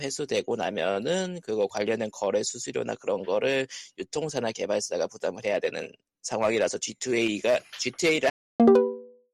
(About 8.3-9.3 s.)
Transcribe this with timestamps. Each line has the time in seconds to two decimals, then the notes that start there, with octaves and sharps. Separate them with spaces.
8.60 A#3
8.67 G4
8.75 B4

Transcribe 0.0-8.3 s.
회수되고 나면은 그거 관련된 거래 수수료나 그런 거를 유통사나 개발사가 부담을 해야 되는 상황이라서 G2A가 GTA를